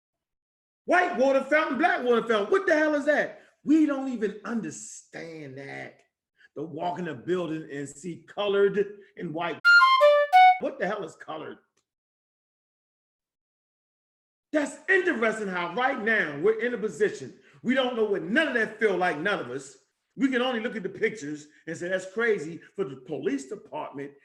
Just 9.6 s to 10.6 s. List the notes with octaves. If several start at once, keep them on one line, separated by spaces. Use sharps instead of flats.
F6
C6
D5
F#5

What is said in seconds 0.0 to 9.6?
white water fountain, black water fountain. What the hell is that? We don't even understand that. To walk in a building and see colored and white.